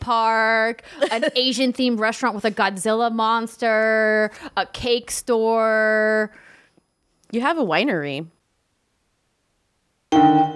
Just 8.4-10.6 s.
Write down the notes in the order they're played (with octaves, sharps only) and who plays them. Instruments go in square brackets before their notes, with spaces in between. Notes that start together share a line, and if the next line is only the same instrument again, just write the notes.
[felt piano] D3 D#3 [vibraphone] G5